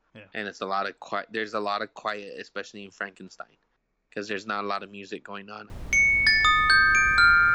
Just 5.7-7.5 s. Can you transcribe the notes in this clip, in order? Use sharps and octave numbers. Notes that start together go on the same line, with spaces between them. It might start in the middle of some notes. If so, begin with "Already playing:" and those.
C#7
A6
D#6
G6
D7
F6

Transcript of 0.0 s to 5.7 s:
Yeah. And it's a lot of quiet. There's a lot of quiet, especially in Frankenstein, because there's not a lot of music going on.